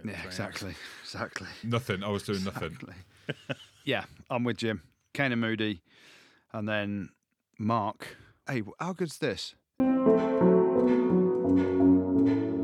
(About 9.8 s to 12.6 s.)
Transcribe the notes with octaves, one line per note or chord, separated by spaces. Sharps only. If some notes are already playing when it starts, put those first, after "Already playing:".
Already playing: C4
A3
F#3
B3
F#3
F#2
F#2
A2